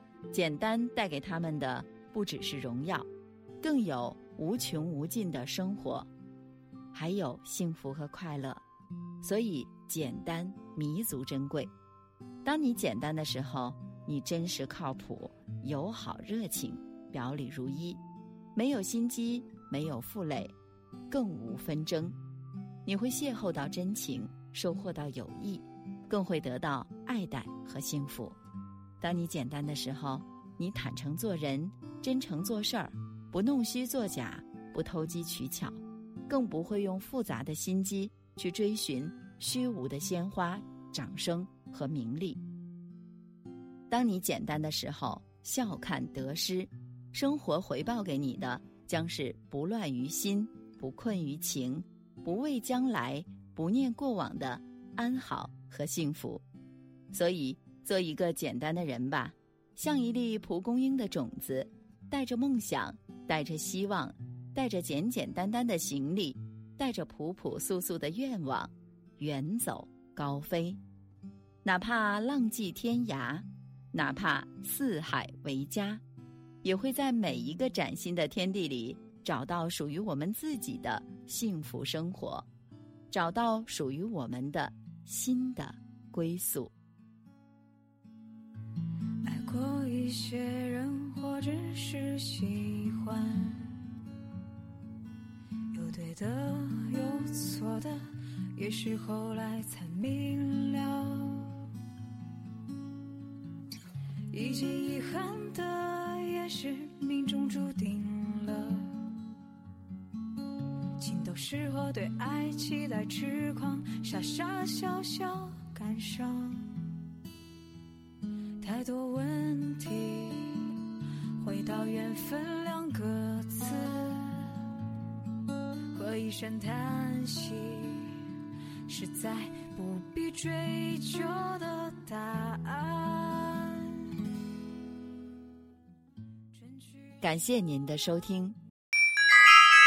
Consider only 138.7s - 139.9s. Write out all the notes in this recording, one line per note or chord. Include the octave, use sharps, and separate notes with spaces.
D7
G#6
D#6 B6 C7
E6 D#7 F7
E6 G#6 C#7 E7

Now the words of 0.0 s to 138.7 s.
简单带给他们的。不只是荣耀，更有无穷无尽的生活，还有幸福和快乐。所以，简单弥足珍贵。当你简单的时候，你真实靠谱、友好热情、表里如一，没有心机，没有负累，更无纷争。你会邂逅到真情，收获到友谊，更会得到爱戴和幸福。当你简单的时候。你坦诚做人，真诚做事儿，不弄虚作假，不偷机取巧，更不会用复杂的心机去追寻虚无的鲜花、掌声和名利。当你简单的时候，笑看得失，生活回报给你的将是不乱于心、不困于情、不畏将来、不念过往的安好和幸福。所以，做一个简单的人吧，像一粒蒲公英的种子，带着梦想，带着希望，带着简简单单的行李，带着朴朴素素的愿望，远走高飞，哪怕浪迹天涯，哪怕四海为家，也会在每一个崭新的天地里找到属于我们自己的幸福生活，找到属于我们的新的归宿。过一些人，或只是喜欢，有对的，有错的，也是后来才明了。已经遗憾的，也是命中注定了。情窦适合对爱期待痴狂，傻傻笑笑感伤。太多问题，回到缘分两个字和一声叹息，实在不必追究的答案。感谢您的收听，